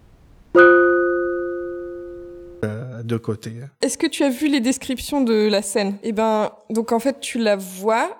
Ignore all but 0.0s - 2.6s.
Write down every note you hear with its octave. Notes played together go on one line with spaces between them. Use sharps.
F4 C5 D#6 F#6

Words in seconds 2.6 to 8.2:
à, à deux côtés. Est-ce que tu as vu les descriptions de la scène? Eh ben, donc en fait, tu la vois,